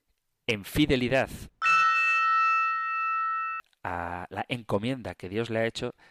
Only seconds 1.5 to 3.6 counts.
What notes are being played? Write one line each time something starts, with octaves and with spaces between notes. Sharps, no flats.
E6 F#6 A#6 E7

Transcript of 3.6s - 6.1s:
a la encomienda que Dios le ha hecho,